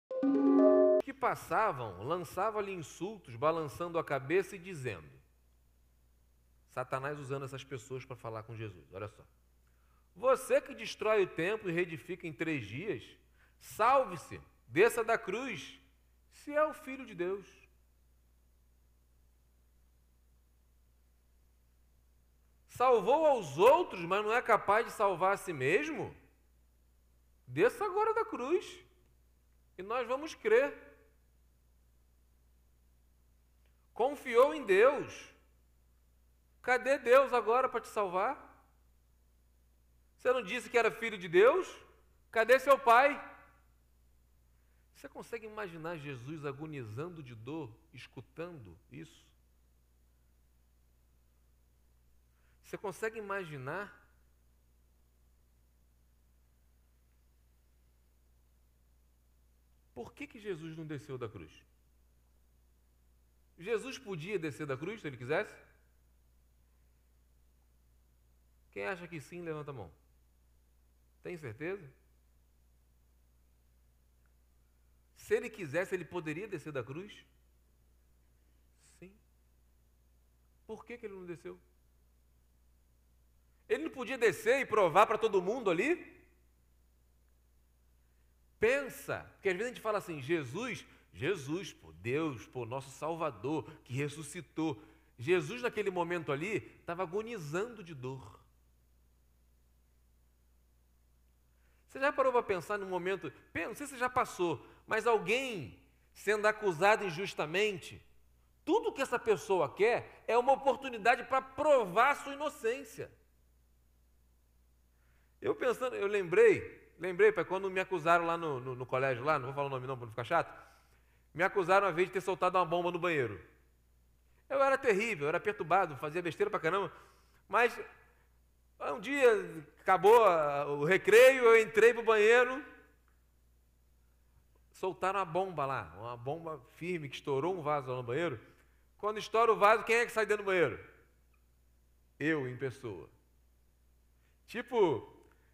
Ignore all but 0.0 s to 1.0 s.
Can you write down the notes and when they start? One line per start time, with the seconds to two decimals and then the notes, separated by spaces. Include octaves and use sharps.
0.11 C5
0.23 C#4
0.35 G#4
0.47 F#4
0.59 D#5